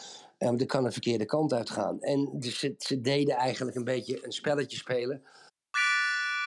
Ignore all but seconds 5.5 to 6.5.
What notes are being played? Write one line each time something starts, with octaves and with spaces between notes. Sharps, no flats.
D6 F#6 A6 B6 D7 F7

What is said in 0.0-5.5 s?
En want ik kan de verkeerde kant uitgaan. En dus ze, ze deden eigenlijk een beetje een spelletje spelen.